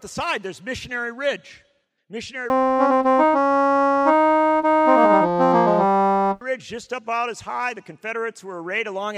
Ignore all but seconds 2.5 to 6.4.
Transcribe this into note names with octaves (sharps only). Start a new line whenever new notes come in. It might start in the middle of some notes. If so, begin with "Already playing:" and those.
Already playing: C4
C#4
C4
C4
D#4
C#4
D#4
D#4
C4
A#3
G#3
G3
F3
C4
A#3
G#3
G3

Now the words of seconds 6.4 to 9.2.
Ridge, just about as high. The Confederates were arrayed along